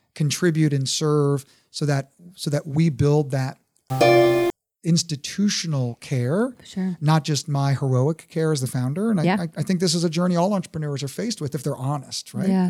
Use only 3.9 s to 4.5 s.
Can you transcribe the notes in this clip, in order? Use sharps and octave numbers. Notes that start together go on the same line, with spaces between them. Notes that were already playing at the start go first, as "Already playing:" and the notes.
Already playing: C3
F4 D5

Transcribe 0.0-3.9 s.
contribute and serve so that so that we build that